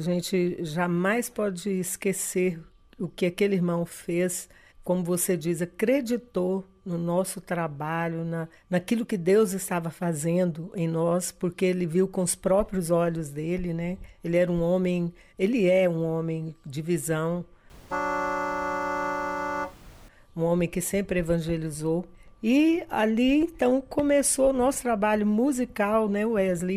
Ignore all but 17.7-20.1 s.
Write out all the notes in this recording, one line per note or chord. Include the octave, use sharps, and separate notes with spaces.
F#3 D4